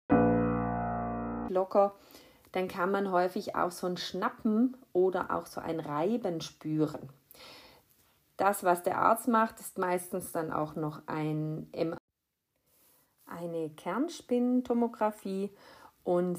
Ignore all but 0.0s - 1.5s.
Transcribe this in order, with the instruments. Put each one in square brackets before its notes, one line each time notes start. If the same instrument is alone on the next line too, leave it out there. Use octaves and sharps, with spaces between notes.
[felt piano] A#1 B4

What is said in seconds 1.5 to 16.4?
locker, dann kann man häufig auch so ein Schnappen oder auch so ein Reiben spüren. Das, was der Arzt macht, ist meistens dann auch noch ein, eine Kernspintomographie und